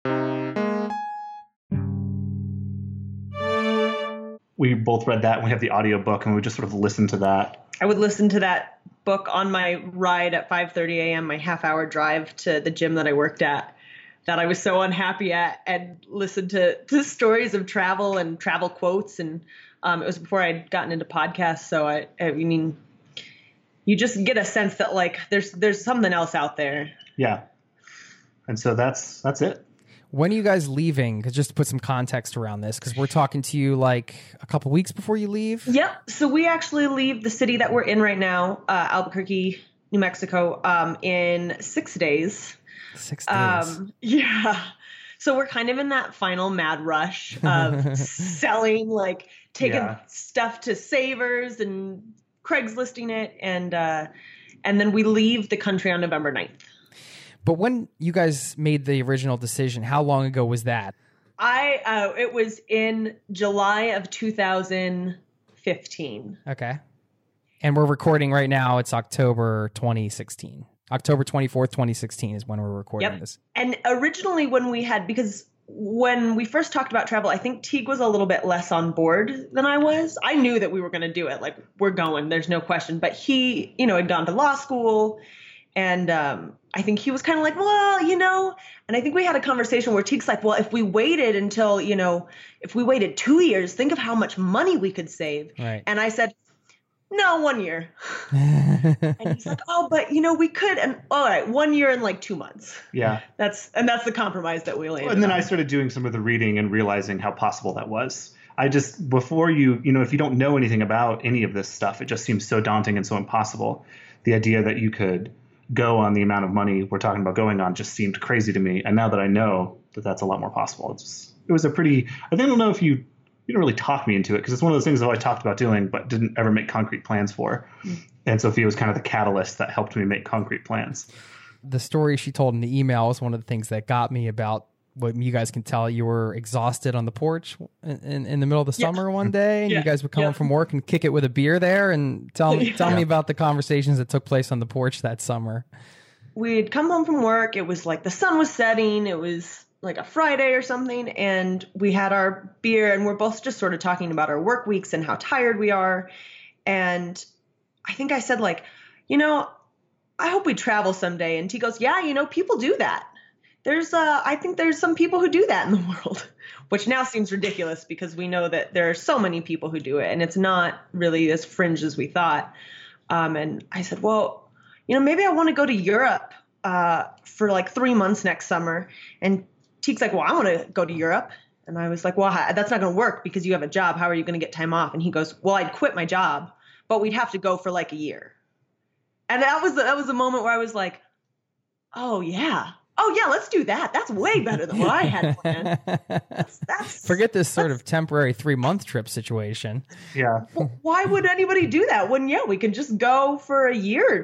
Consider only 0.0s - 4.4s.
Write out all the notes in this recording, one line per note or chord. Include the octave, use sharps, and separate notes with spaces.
C3 D#4
G#3 A#3
G#5
G2 C#3 G3
A3 D5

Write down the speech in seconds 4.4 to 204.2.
We both read that, and we have the audiobook, and we just sort of listened to that. I would listen to that book on my ride at 5.30 a.m my half hour drive to the gym that i worked at that i was so unhappy at and listened to, to stories of travel and travel quotes and um, it was before i'd gotten into podcasts so I, I mean you just get a sense that like there's there's something else out there Yeah. And so that's that's it. When are you guys leaving just to put some context around this because we're talking to you like a couple weeks before you leave Yep. So we actually leave the city that we're in right now, uh, Albuquerque, New Mexico, um, in six days. six days Um, yeah. So we're kind of in that final mad rush of selling, like taking Yeah. stuff to savers and Craigslisting it, and uh, and then we leave the country on November 9th. But when you guys made the original decision, how long ago was that? I uh, it was in July of 2015. Okay. And we're recording right now. It's October 2016. October 24th, 2016 is when we're recording Yep. this. And originally, when we had, because when we first talked about travel, I think Teague was a little bit less on board than I was. I knew that we were going to do it. Like, we're going, there's no question. But he, you know, had gone to law school. And um, I think he was kind of like, well, you know, and I think we had a conversation where Teague's like, well, if we waited until, you know, if we waited two years, think of how much money we could save. Right. And I said, no, one year. and he's like, oh, but, you know, we could. And all right, one year and like two months. Yeah. That's and that's the compromise that we landed. and then on. I started doing some of the reading and realizing how possible that was. I just before you you know if you don't know anything about any of this stuff, it just seems so daunting and so impossible. The idea that you could go on the amount of money we're talking about going on just seemed crazy to me. And now that I know that that's a lot more possible, it's just, it was a pretty. I don't know if you you didn't really talk me into it because it's one of those things that I talked about doing but didn't ever make concrete plans for. Hmm. And Sophia was kind of the catalyst that helped me make concrete plans. the story she told in the email was one of the things that got me about what you guys can tell, you were exhausted on the porch in, in, in the middle of the summer one day, and Yeah. you guys would come Yeah. home from work and kick it with a beer there. And tell me, tell me about the conversations that took place on the porch that summer. we'd come home from work. It was like the sun was setting. It was like a Friday or something. And we had our beer and we're both just sort of talking about our work weeks and how tired we are. And I think I said, like, you know, I hope we travel someday. And he goes, yeah, you know, people do that. There's, uh, I think there's some people who do that in the world, which now seems ridiculous because we know that there are so many people who do it and it's not really as fringe as we thought. Um, and I said, well, you know, maybe I want to go to Europe uh, for like three months next summer. And Teague's like, well, I want to go to Europe. And I was like, well, that's not going to work because you have a job. How are you going to get time off? And he goes, well, I'd quit my job, but we'd have to go for like a year. And that was that was a moment where I was like, oh yeah, oh yeah, let's do that. That's way better than what I had planned. That's, that's Forget this sort of temporary three month trip situation. Yeah. why would anybody do that when yeah we can just go for a year or